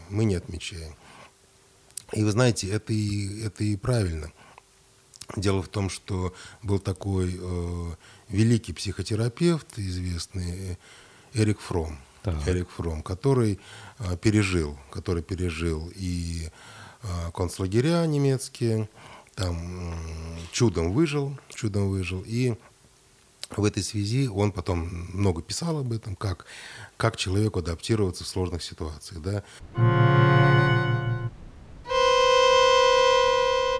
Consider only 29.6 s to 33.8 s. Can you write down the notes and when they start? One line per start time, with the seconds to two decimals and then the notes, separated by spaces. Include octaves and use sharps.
29.77 A#2 C#3 F3 F#5
31.89 B4 C5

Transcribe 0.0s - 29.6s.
Мы не отмечаем. И вы знаете, это и, это и правильно. Дело в том, что был такой э, великий психотерапевт, известный Эрик Фром, так. Эрик Фром, который э, пережил, который пережил и э, концлагеря немецкие, там чудом выжил, чудом выжил. И в этой связи он потом много писал об этом, как, как человеку адаптироваться в сложных ситуациях, да,